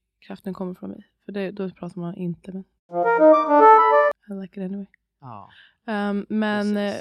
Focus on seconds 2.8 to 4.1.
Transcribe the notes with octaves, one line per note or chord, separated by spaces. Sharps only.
F3
A#4
D#4
D6
D4
A4
B5
D5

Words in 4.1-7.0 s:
I like it anyway. Ja. Um, men, Precis.